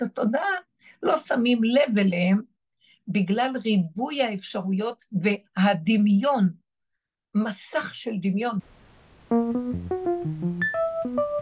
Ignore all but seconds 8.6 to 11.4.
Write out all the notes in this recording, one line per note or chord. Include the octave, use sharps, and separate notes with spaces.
A#3
B3
F2
F#4
F4
D#3
F3
A6
E5
B3
D5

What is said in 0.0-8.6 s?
התודעה, לא שמים לב אליהם בגלל ריבוי האפשרויות והדמיון, מסך של דמיון